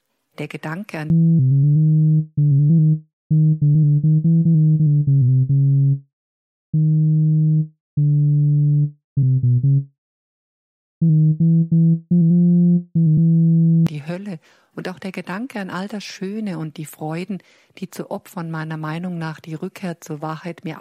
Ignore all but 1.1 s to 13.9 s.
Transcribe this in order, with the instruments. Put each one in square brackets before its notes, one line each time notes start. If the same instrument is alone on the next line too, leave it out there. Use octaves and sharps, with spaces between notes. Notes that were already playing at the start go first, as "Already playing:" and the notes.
Already playing: [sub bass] E3
C3
C#3
D3
D#3
D3
C#3
D3
E3
D#3
D#3
D3
D#3
D3
D#3
E3
E3
D#3
D#3
D3
C#3
B2
C3
C#3
D#3
D3
C#3
C3
B2
C#3
E3
D#3
E3
E3
F3
E3
F3
E3
D#3
E3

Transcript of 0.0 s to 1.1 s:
Der Gedanke an